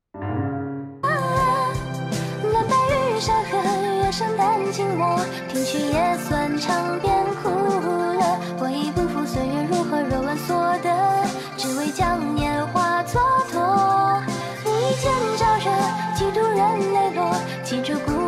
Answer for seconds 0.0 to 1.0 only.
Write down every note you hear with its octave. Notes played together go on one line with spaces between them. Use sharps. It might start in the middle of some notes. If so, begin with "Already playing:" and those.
G2
G#2
A#2
C#3